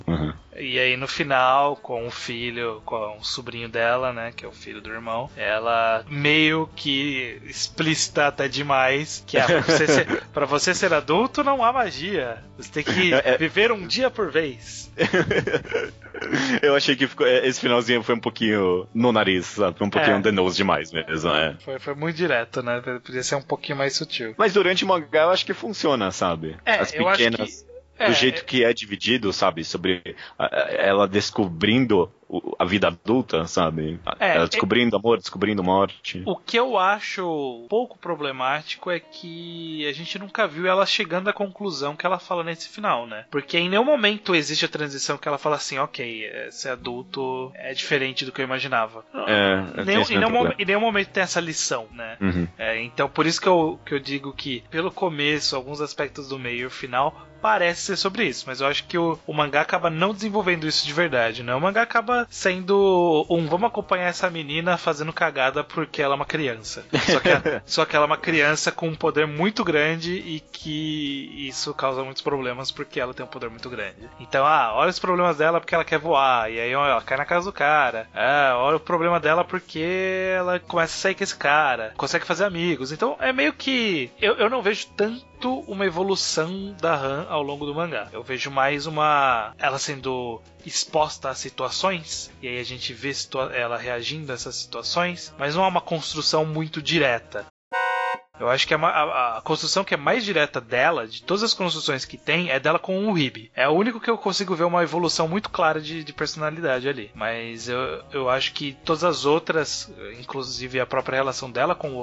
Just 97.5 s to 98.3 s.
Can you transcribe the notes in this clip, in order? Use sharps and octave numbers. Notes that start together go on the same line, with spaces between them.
B4 C5 F#5 A#5